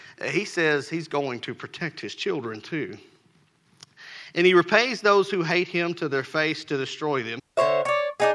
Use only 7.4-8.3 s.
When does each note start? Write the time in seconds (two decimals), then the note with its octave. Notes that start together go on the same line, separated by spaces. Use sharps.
7.57 D3 C5 C#5 E5
7.85 C#5 D5
8.20 D4 D#4 G#4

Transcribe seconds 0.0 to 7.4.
Uh, he says he's going to protect his children too. And he repays those who hate him to their face to destroy them.